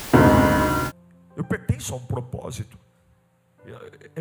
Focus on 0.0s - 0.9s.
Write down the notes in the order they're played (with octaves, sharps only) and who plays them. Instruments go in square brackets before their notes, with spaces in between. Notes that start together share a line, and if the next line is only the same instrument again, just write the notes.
[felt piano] F#1 D2 G#2 C3